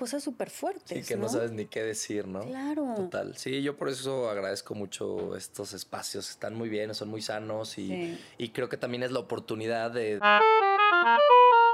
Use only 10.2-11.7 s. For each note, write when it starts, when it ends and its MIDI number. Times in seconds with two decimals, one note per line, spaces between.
10.23 10.38 56
10.39 10.59 69
10.61 10.74 67
10.79 10.89 68
10.92 11.01 65
11.04 11.15 58
11.17 11.26 74
11.29 11.50 71
11.51 11.70 70